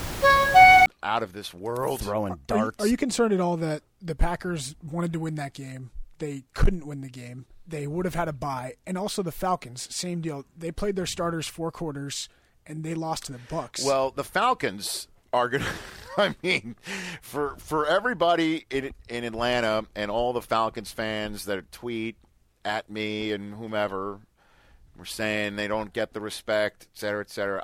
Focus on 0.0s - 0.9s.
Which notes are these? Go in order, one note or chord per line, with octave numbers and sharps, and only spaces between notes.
C#5
F#5